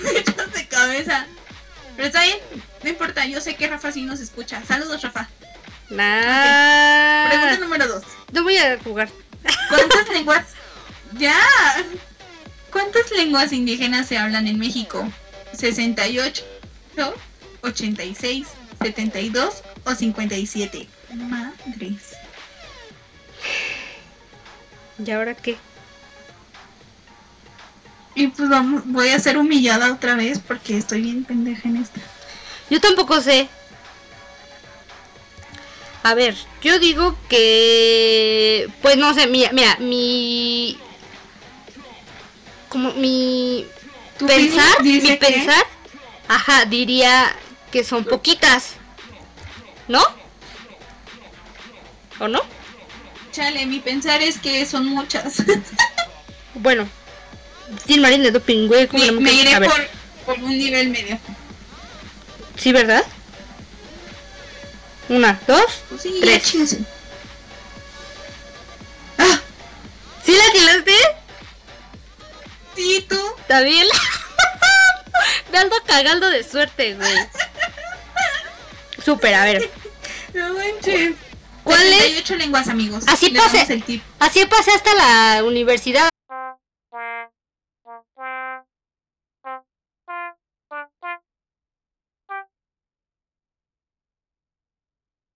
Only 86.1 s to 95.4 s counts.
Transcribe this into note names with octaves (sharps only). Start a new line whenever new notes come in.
C4
A#3
A#3
C4
C4
F4
D4
F4
G4